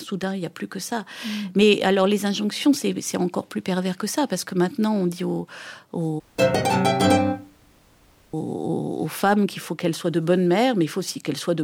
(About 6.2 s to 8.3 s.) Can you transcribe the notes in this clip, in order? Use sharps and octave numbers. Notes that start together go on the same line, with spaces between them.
E2 C3 F#3 C5 E5
D#5 F#5
G5
E2 C3 F#3 F#5 A5
E5 G5
G2 F#3 C4 E5 G5
E5 G5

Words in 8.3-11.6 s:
femmes qu'il faut qu'elles soient de bonnes mères, mais il faut aussi qu'elles soient de